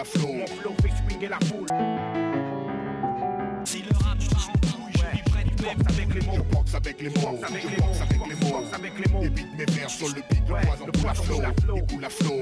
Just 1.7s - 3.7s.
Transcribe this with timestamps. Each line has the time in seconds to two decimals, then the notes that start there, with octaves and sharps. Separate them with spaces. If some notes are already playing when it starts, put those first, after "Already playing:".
Already playing: E3 F#5
1.79 A3
1.97 A2
2.14 E4
2.33 C#3
2.51 G3
2.68 C#2
2.86 C#2
3.03 B2 G5
3.22 G3 F#5
3.39 C#2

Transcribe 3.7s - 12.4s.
Si le rap je boxe avec les mots. Je boxe avec les mots, je boxe avec les mots. Et beat mes vers sur le beat, le poison à flot, il coule à flot.